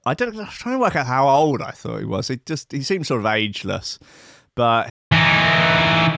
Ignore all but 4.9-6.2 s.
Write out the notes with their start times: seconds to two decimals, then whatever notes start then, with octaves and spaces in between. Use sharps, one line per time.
5.12 E3 D#4